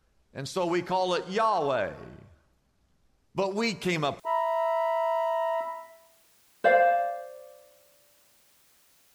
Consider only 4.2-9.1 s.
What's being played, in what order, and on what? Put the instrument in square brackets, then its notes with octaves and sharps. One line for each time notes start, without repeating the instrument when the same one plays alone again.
[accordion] E5 A#5 B5
[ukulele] C5 D5 F5